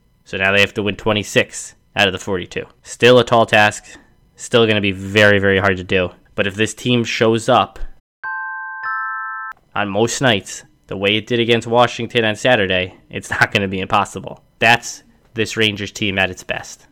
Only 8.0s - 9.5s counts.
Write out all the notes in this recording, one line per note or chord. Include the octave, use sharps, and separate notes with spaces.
A5 C6 G6
C6 E6 G6 A6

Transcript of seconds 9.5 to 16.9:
on most nights the way it did against Washington on Saturday, it's not going to be impossible. That's this Rangers team at its best.